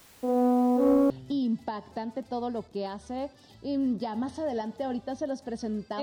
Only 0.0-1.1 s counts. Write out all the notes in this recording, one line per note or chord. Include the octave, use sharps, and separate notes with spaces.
B3
C#4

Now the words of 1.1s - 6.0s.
impactante todo lo que hace. Y ya más adelante, ahorita se los presentamos.